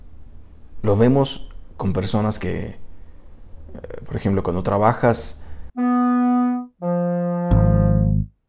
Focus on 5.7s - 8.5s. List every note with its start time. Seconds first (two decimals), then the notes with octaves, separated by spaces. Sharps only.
5.77 B3
6.82 F3
7.51 G#1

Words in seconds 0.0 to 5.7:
Lo vemos con personas que, eh, por ejemplo, cuando trabajas